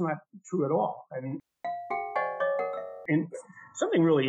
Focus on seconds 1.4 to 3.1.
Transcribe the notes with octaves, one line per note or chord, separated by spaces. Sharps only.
F5
F#4 G#4 F5 G5
C5 D5 D#5 F#5 G#5 C#6
C#5 D#5 D6
A#4 F#5
E5 E6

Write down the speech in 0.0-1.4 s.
not true at all. I mean,